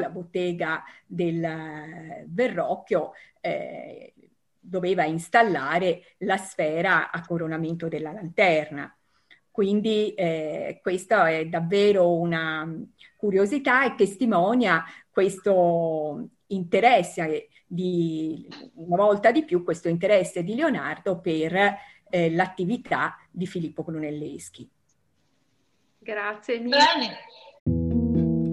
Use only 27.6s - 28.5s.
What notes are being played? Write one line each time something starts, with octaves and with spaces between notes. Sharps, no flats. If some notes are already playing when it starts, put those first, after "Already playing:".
E2
A#3
E3